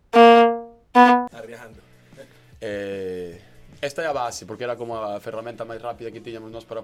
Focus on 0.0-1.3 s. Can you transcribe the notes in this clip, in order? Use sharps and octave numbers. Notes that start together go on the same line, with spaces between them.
A#3
B3